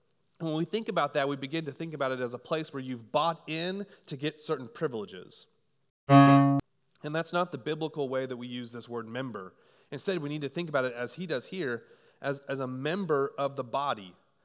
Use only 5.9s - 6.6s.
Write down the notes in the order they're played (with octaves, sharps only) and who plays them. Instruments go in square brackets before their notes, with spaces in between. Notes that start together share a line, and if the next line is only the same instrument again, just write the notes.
[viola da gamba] C#3